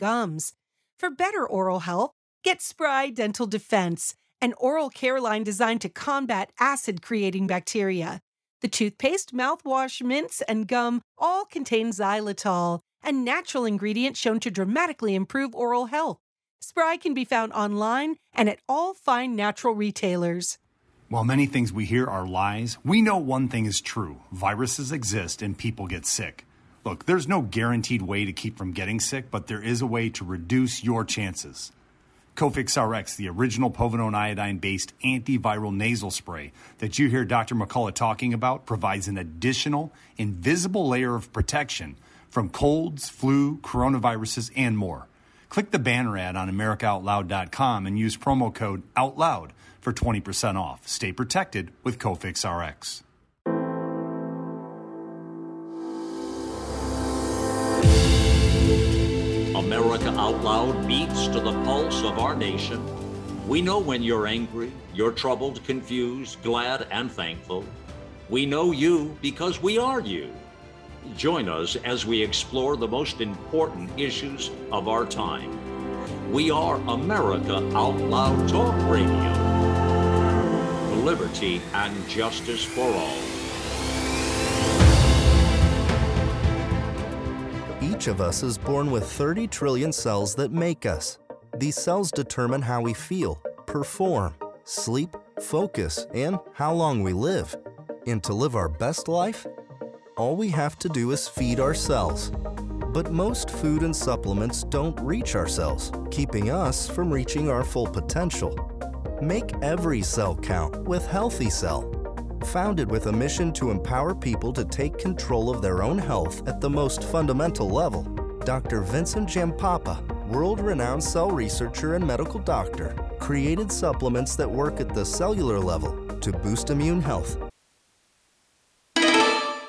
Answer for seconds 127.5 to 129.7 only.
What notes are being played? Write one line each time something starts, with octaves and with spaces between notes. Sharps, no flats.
E4
D#5
E4
A4
D5